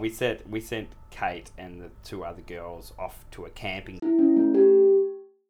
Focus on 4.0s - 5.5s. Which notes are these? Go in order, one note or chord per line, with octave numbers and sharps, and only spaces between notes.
E4
C#4
A3
G4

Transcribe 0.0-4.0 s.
we sent we sent Kate and the two other girls off to a camping